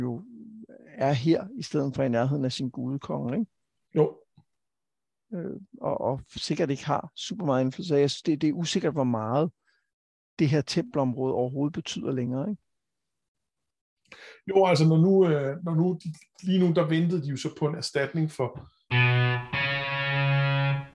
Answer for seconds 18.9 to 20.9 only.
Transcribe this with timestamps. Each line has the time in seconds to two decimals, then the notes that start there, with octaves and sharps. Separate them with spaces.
18.91 B2
19.53 C#3 C#4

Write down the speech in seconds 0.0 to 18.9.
jo er her, i stedet for i nærheden af sin gudekonge. Ikke? Jo øh, og, og sikkert ikke har super meget indflydelse. Jeg synes, det, det er usikkert, hvor meget det her tempelområde overhovedet betyder længere. Ikke? Jo, altså når nu, øh, når nu lige nu, der ventede de jo så på en erstatning for